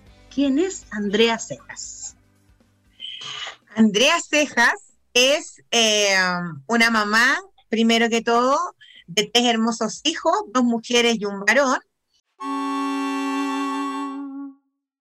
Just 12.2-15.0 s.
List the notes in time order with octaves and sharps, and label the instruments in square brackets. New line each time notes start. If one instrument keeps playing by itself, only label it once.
[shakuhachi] C#4 [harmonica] G4 A5 C#6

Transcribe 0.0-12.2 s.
quién es Andrea Cejas. Andrea Cejas es eh, una mamá, primero que todo, de tres hermosos hijos, dos mujeres y un varón.